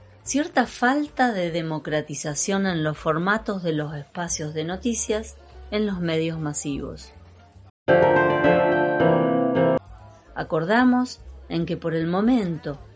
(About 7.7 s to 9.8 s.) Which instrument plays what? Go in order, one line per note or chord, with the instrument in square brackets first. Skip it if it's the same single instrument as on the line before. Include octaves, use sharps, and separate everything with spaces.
[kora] D3 F3 A3 G4
A#4
C5
D5
D3 F3 A3 E5
G5
C3 E3 A#3
C3 E3 A#3